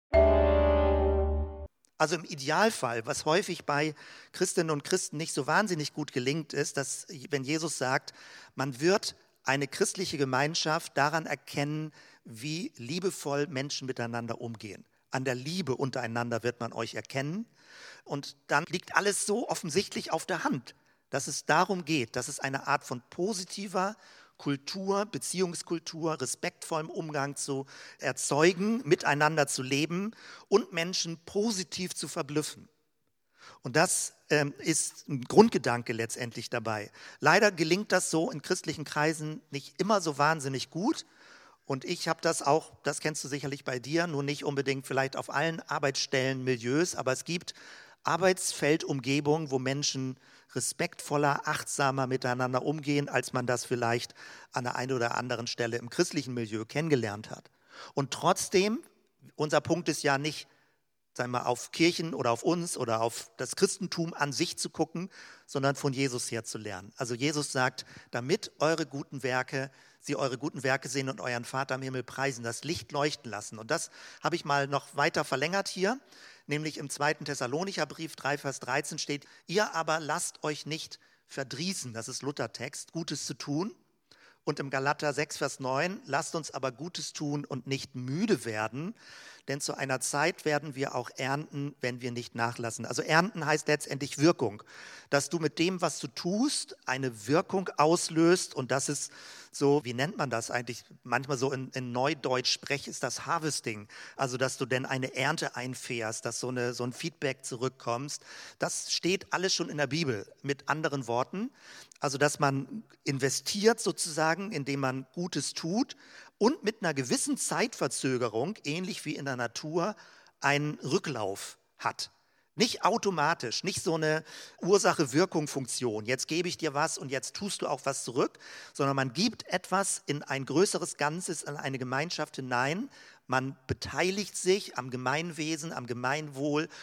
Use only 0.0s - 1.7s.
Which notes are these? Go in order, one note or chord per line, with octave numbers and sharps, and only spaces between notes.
D2 G3 G#3 C#4 D4 E5